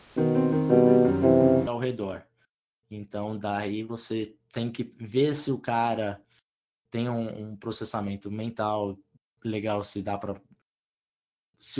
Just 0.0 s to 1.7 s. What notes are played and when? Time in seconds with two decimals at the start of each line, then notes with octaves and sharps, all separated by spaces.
0.16 B2 D#3
0.35 C4
0.52 D#3
0.70 B2 G3
0.87 G3
1.05 F#2
1.23 C3 E3
1.40 C#3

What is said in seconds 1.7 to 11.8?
ao redor. Então, daí você tem que ver se o cara tem um, um processamento mental legal, se dá para. Se